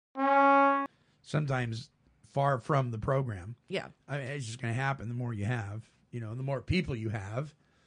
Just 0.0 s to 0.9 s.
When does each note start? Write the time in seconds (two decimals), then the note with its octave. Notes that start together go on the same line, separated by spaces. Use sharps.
0.18 C#4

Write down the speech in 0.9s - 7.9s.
sometimes far from the program. Yeah. I mean, it's just going to happen. The more you have, you know, the more people you have,